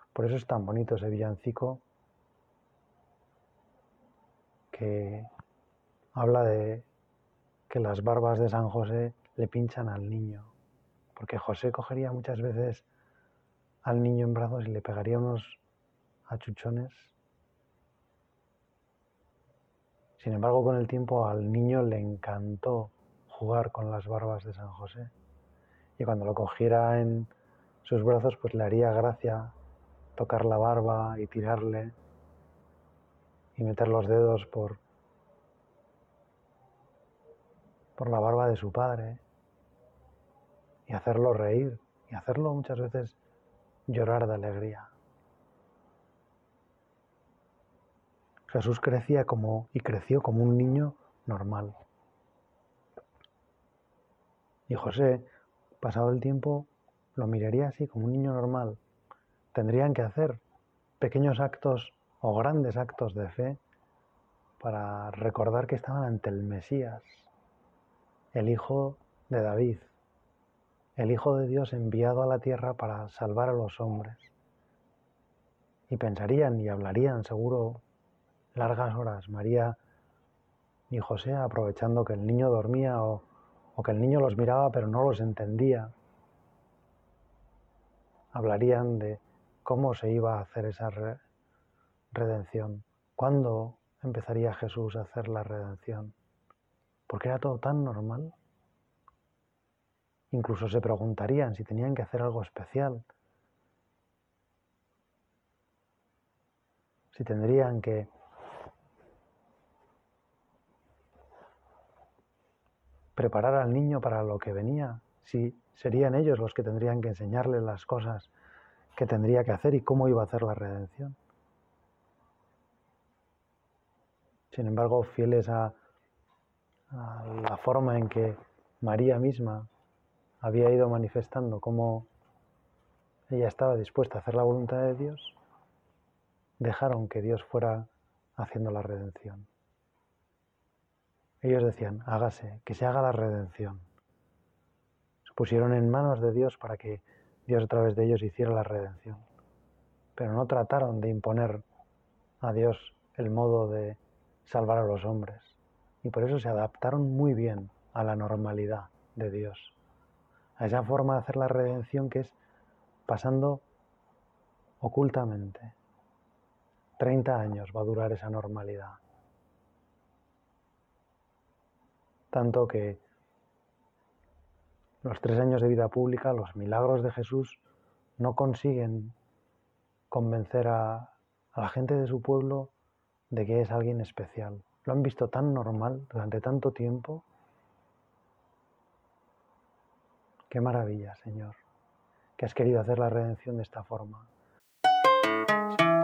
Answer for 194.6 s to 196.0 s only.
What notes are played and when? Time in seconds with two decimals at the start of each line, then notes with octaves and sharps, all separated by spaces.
194.84 F#5
195.04 C5
195.23 A2
195.48 G#3
195.79 E3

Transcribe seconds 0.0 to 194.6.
Por eso es tan bonito ese villancico que habla de que las barbas de San José le pinchan al niño, porque José cogería muchas veces al niño en brazos y le pegaría unos achuchones. Sin embargo, con el tiempo al niño le encantó jugar con las barbas de San José. Y cuando lo cogiera en sus brazos, pues le haría gracia tocar la barba y tirarle y meter los dedos por, por la barba de su padre y hacerlo reír y hacerlo muchas veces llorar de alegría. Jesús crecía como y creció como un niño normal. Y José, pasado el tiempo, lo miraría así como un niño normal. Tendrían que hacer pequeños actos o grandes actos de fe para recordar que estaban ante el Mesías, el Hijo de David, el Hijo de Dios enviado a la tierra para salvar a los hombres. Y pensarían y hablarían seguro largas horas María y José aprovechando que el niño dormía o, que el niño los miraba pero no los entendía. Hablarían de cómo se iba a hacer esa redención, cuándo empezaría Jesús a hacer la redención, porque era todo tan normal. Incluso se preguntarían si tenían que hacer algo especial, si tendrían que preparar al niño para lo que venía, si serían ellos los que tendrían que enseñarle las cosas que tendría que hacer y cómo iba a hacer la redención. Sin embargo, fieles a, la forma en que María misma había ido manifestando cómo ella estaba dispuesta a hacer la voluntad de Dios, dejaron que Dios fuera haciendo la redención. Ellos decían, hágase, que se haga la redención. Se pusieron en manos de Dios para que Dios a través de ellos hiciera la redención. Pero no trataron de imponer a Dios el modo de salvar a los hombres. Y por eso se adaptaron muy bien a la normalidad de Dios. A esa forma de hacer la redención que es pasando ocultamente. Treinta años va a durar esa normalidad. Tanto que los tres años de vida pública, los milagros de Jesús, no consiguen convencer a, la gente de su pueblo de que es alguien especial. Lo han visto tan normal durante tanto tiempo. Qué maravilla, Señor, que has querido hacer la redención de esta forma,